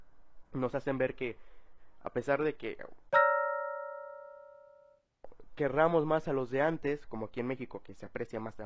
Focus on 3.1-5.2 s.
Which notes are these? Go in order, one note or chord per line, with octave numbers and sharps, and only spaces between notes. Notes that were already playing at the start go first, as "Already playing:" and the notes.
C#5 D5 A#5 E6 F6 A#6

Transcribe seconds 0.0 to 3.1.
Nos hacen ver que a pesar de que